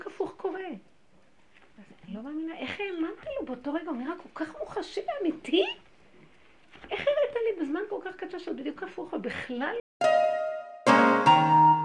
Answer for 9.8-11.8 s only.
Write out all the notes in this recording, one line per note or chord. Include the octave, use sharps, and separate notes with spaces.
D#5 F5
G#3 A#3 C#4 C5
D#3 A#5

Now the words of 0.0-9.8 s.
הפוך קורה. אז אני לא מאמינה, איך האמנתי לו באותו רגע, הוא נראה כל כך מוחשי ואמיתי? איך הראת לי בזמן כל כך קצר שזה בדיוק הפוך, בכלל